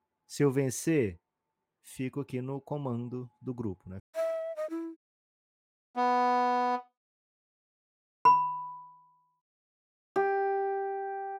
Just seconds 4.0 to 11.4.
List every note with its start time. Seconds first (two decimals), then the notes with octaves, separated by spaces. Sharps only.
4.16 E5
4.56 D#5
4.70 E4
5.96 B3
8.25 B5
10.16 G4